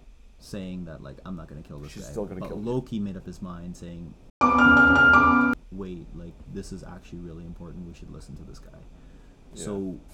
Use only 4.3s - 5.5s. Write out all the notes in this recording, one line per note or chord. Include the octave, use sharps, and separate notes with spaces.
B3 D6
F6
C#3
F6
C#3
F6
B3 D6